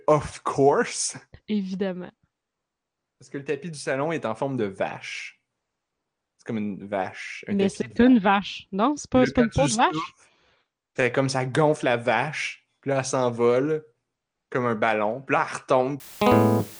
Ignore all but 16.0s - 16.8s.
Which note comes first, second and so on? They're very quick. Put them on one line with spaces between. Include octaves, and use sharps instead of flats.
G#3 B3 A2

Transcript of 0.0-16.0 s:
of course, Évidemment. parce que le tapis du salon est en forme de vache. C'est comme une vache. un Mais c'est une vache. Non, c'est pas, c'est pas une peau de vache. Fait comme ça gonfle la vache, puis là elle s'envole comme un ballon, puis là elle retombe,